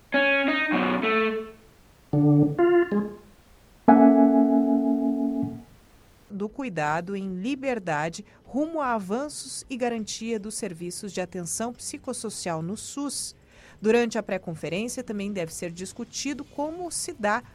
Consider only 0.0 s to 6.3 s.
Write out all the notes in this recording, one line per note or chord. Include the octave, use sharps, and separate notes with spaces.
C#4
D#4
F#2 B2
A3
D3
F4
G#3
A#3 C#4 A4 E5 F#5 G#5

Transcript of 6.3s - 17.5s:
do cuidado em liberdade rumo a avanços e garantia dos serviços de atenção psicossocial no SUS. Durante a pré-conferência, também deve ser discutido como se dá